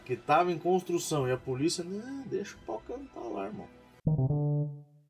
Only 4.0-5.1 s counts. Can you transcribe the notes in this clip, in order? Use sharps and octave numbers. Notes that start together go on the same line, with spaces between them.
D#3
C3
D3